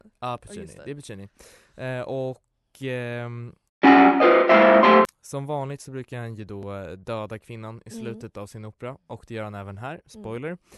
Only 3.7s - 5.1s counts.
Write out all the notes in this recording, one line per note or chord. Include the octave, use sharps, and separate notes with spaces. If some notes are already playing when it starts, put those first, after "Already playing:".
G3 C#4 F4 F#5 G#5
F4 B4 C5 D#5
G#3 A#3 E4 F4 C5 E5
B1 A3 G4 C5 F5 C6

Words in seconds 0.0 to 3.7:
Ja, Puccini, just det. det är Puccini. Eh, och ehm,